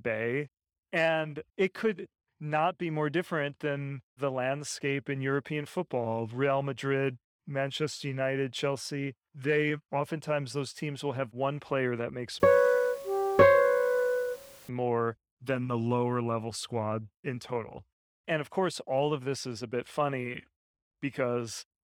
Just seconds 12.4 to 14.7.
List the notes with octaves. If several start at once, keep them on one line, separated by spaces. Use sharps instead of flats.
B4 C#5
G4
C5 C#5
B4